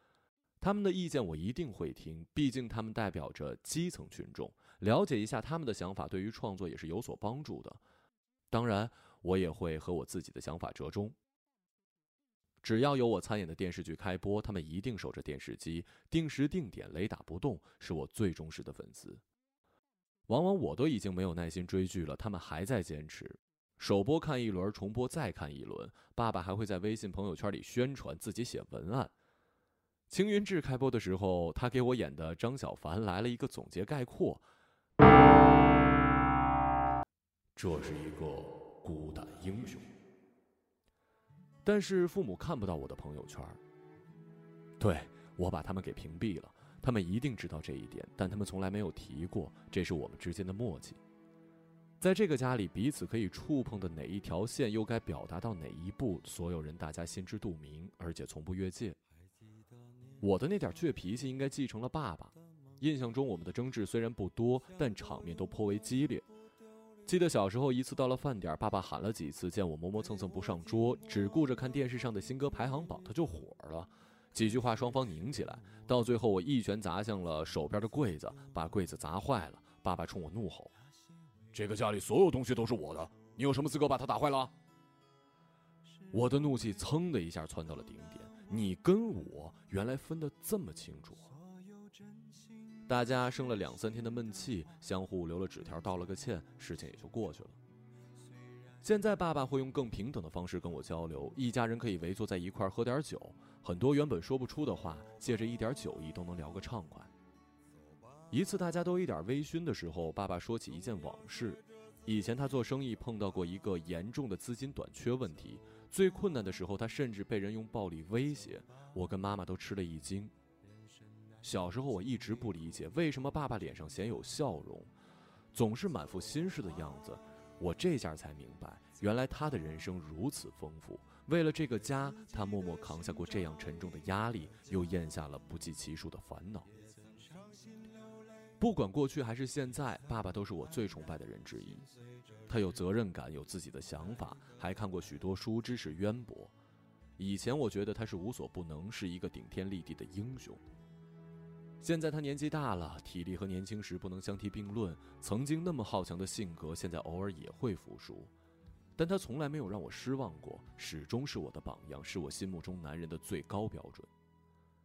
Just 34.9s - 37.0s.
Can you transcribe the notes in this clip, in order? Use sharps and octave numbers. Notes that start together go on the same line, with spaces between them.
C2 D3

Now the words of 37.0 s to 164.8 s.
这是一个孤胆英雄。但是父母看不到我的朋友圈，对我把他们给屏蔽了。他们一定知道这一点，但他们从来没有提过，这是我们之间的默契。在这个家里，彼此可以触碰的哪一条线，又该表达到哪一步？所有人大家心知肚明，而且从不越界。我的那点倔脾气应该继承了爸爸。印象中，我们的争执虽然不多，但场面都颇为激烈。记得小时候一次到了饭点，爸爸喊了几次，见我磨磨蹭蹭不上桌，只顾着看电视上的新歌排行榜，他就火了。几句话双方拧起来，到最后我一拳砸向了手边的柜子，把柜子砸坏了。爸爸冲我怒吼。这个家里所有东西都是我的，你有什么资格把它打坏了？我的怒气噌的一下窜到了顶点。你跟我原来分得这么清楚，大家生了两三天的闷气，相互留了纸条，道了个歉，事情也就过去了。现在爸爸会用更平等的方式跟我交流，一家人可以围坐在一块喝点酒，很多原本说不出的话，借着一点酒意都能聊个畅快。一次，大家都一点微醺的时候，爸爸说起一件往事。以前他做生意碰到过一个严重的资金短缺问题，最困难的时候，他甚至被人用暴力威胁。我跟妈妈都吃了一惊。小时候我一直不理解为什么爸爸脸上鲜有笑容，总是满腹心事的样子，我这下才明白，原来他的人生如此丰富。为了这个家，他默默扛下过这样沉重的压力，又咽下了不计其数的烦恼。不管过去还是现在，爸爸都是我最崇拜的人之一。他有责任感，有自己的想法，还看过许多书，知识渊博。以前我觉得他是无所不能，是一个顶天立地的英雄。现在他年纪大了，体力和年轻时不能相提并论。曾经那么好强的性格，现在偶尔也会服输。但他从来没有让我失望过，始终是我的榜样，是我心目中男人的最高标准。